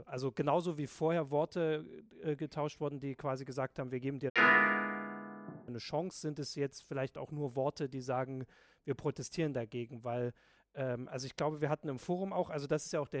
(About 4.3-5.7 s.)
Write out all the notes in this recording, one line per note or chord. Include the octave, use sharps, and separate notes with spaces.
D3 G#3 B3 E4 F4 A#4